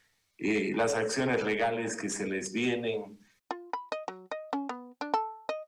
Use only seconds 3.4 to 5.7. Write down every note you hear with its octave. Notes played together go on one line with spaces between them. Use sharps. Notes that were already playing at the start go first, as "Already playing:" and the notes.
F4
B5
D#5
F#3
D#5
C#4
B3
D4
A4
D#5